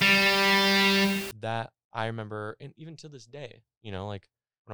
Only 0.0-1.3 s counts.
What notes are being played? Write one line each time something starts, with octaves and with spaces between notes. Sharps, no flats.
G3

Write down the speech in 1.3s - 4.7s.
of that, I remember, and even to this day, you know, like when